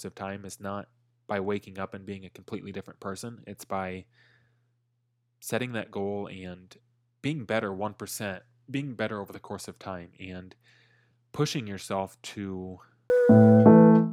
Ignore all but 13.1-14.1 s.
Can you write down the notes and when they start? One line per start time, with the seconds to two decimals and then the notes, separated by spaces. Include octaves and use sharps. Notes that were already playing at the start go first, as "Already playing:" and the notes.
Already playing: B4
13.29 A2
13.66 E3 A3